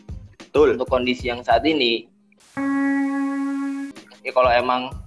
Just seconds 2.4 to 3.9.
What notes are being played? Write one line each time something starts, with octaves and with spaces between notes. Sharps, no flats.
C#4